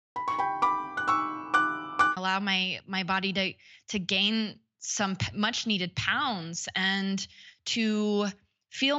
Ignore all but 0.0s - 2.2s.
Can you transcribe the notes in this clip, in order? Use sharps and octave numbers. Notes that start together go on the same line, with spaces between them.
B5
C#6
G5 B5
B5 D6
F#6
C#6 E6
D6 F#6
D6 F#6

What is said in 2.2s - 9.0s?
allow my my body to to gain some much needed pounds and to feel